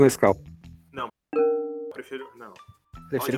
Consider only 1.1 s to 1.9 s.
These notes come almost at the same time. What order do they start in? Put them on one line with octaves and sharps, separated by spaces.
D4 A#4 C#4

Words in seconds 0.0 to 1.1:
Nescau. Não,